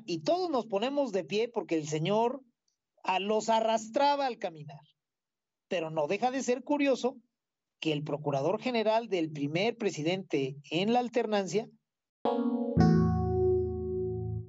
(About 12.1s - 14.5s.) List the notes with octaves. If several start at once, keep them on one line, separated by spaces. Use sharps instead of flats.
A#3 B3 C#4
E2 A2 F#4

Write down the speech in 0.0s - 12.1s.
y todos nos ponemos de pie porque el señor a los arrastraba al caminar. Pero no deja de ser curioso que el procurador general del primer presidente en la alternancia